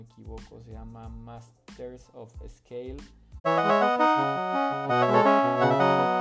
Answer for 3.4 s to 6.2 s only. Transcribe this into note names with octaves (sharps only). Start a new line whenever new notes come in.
E3 C#5 E5
D#5 F#5
G#3
C#5 E5
B3 D#5 F#5
D#4 D#5 F#5
C#3
F#3
C#4
C#3
B2 D#5 F#5
C#5 E5
G#3
A4 C#5
C#4 C#5 E5
B2
C#3 F#5
E5
F#3 D#5 F#5
B3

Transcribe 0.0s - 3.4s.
equivoco, se llama Masters of Scale